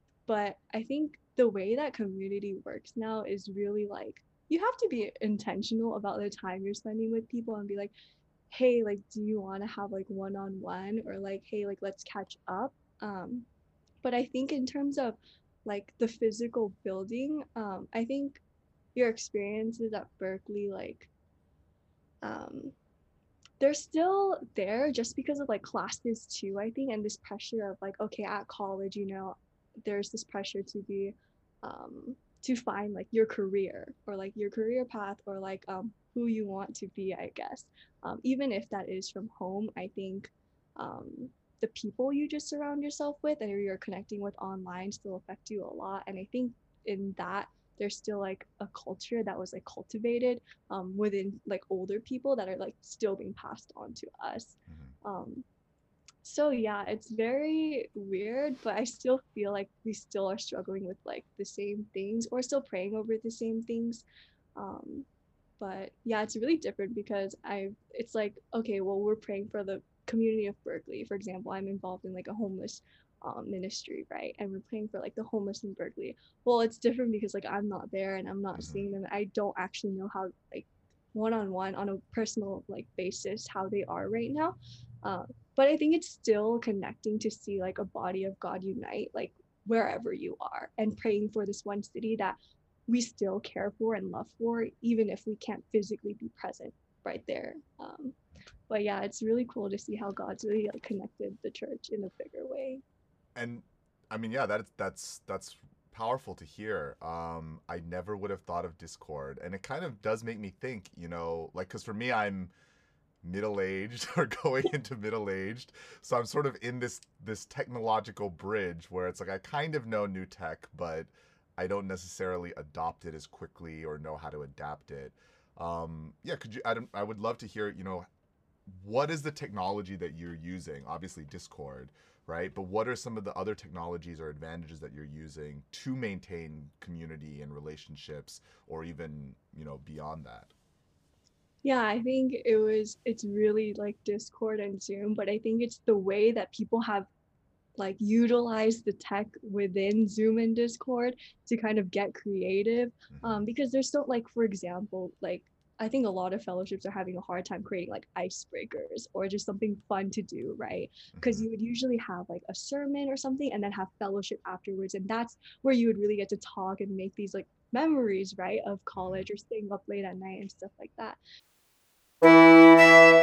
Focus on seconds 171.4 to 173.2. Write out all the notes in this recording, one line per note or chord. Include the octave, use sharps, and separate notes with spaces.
E3 E4
E5